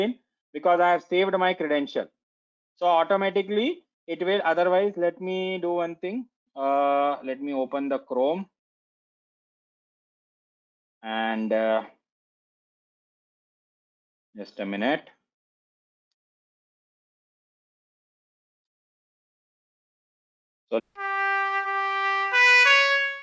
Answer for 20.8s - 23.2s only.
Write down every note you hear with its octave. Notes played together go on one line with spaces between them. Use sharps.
G4
G4
B4
C#5